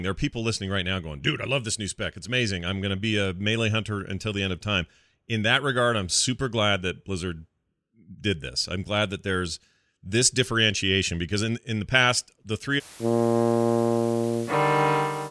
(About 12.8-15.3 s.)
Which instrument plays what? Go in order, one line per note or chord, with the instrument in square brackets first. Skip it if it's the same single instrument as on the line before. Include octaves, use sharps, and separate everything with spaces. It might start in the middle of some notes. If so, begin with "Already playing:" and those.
[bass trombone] A#2
[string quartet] D3 D#3 G3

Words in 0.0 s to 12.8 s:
there are people listening right now going, dude, I love this new spec. It's amazing. I'm going to be a melee hunter until the end of time. In that regard, I'm super glad that Blizzard did this. I'm glad that there's this differentiation because in in the past, the three